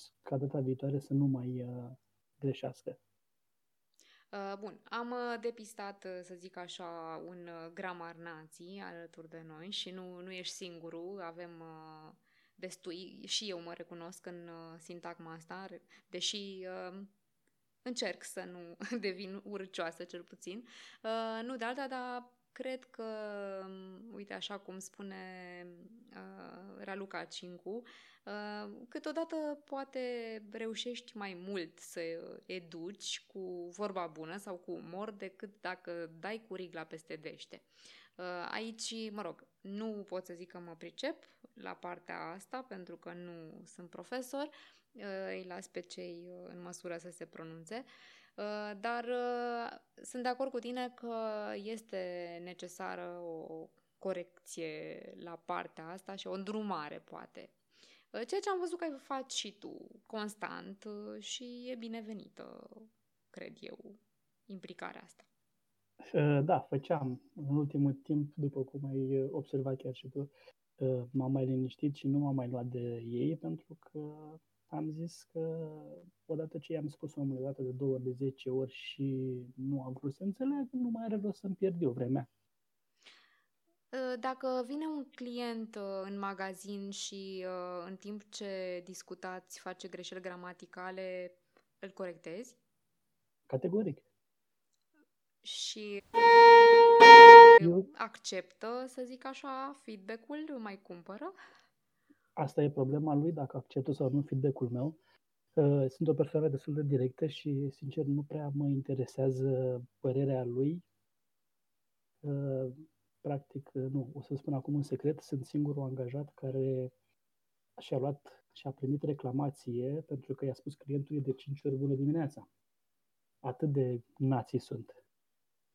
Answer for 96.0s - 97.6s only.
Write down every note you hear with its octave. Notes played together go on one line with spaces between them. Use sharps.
A#4
A#4